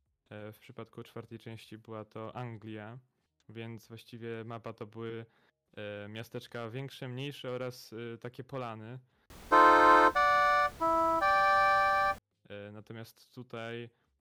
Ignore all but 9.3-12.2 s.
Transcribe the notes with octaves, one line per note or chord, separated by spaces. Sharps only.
D#4 F4 A4 C5
D5 F#5
E4
D5 G5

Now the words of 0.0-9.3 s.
e, w przypadku czwartej części była to Anglia, więc właściwie mapa to były e, miasteczka większe, mniejsze oraz e, takie polany.